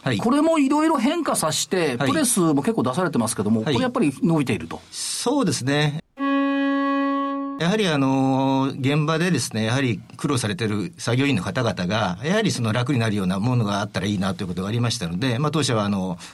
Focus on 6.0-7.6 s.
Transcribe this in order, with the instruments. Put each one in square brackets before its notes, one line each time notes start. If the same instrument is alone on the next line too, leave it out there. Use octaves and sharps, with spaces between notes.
[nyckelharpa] C#4